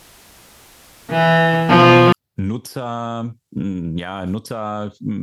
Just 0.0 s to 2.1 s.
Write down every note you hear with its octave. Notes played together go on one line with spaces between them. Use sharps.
E3
B2 F3